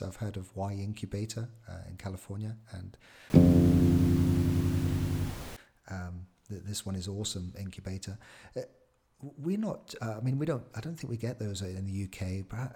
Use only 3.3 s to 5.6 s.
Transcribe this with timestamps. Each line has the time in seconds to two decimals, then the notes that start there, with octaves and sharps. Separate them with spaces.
3.34 G1 F2